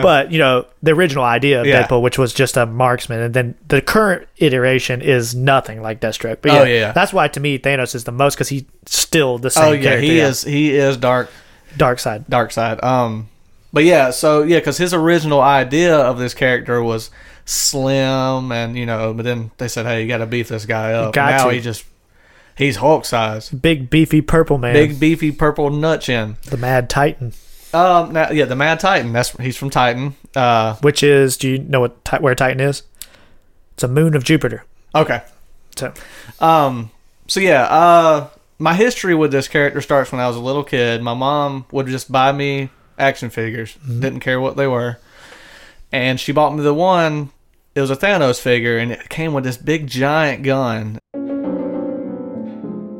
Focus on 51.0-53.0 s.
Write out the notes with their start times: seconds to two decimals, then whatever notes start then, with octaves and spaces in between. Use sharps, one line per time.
51.14 A#2 C#4
51.29 C#4
51.44 F#3 B3 C4 D4
51.59 C4 D4
51.74 A#2 C4 D4
52.03 F#3 B3
52.34 A2
52.63 F3 G#3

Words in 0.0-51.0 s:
But you know the original idea of Yeah. Deadpool, which was just a marksman, and then the current iteration is nothing like Deathstroke. But yeah, Oh, yeah. that's why to me Thanos is the most because he's still the same. Oh yeah, character, he is. He is dark. Dark Side. Dark Side. Um, but yeah, so yeah, because his original idea of this character was slim, and you know, but then they said, hey, you got to beef this guy up. Got now to. he just he's Hulk size, Big beefy purple man, big beefy purple nut chin. the Mad Titan, Um, now yeah, the Mad Titan. That's he's from Titan. Uh, which is do you know what where Titan is? It's a moon of Jupiter. okay. So Um, so yeah, uh, my history with this character starts when I was a little kid. My mom would just buy me action figures, didn't care what they were, and she bought me the one. It was a Thanos figure, and it came with this big giant gun.